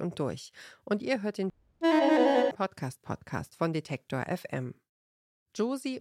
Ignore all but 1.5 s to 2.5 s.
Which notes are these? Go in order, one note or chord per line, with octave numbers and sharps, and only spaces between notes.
E4
D#4
C#4
D#4
B3
C#4
B3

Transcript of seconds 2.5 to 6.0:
Podcast Podcast von Detektor FM. Josie